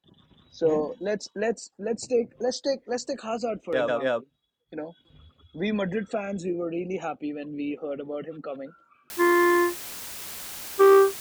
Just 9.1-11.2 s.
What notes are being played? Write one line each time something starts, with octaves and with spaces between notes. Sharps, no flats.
F4
G4